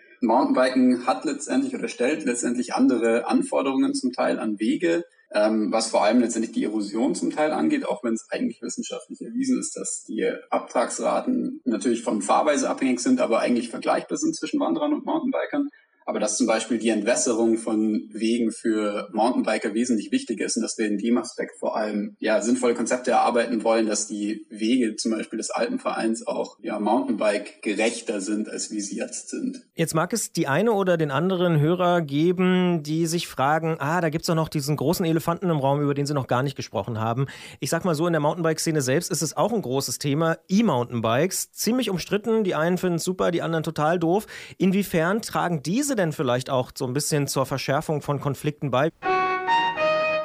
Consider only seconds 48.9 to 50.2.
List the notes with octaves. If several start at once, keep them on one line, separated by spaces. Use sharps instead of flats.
F#4
A#5
D#5